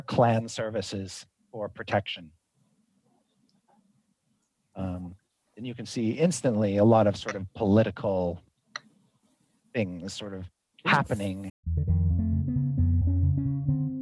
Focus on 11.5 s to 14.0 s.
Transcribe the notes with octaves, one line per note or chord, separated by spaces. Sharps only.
E2
D3
F2 D#3
F2
A3
C#3
B3
C#3
F2 B3
F2
C#4
C#3
C#4
C#3
D3 C4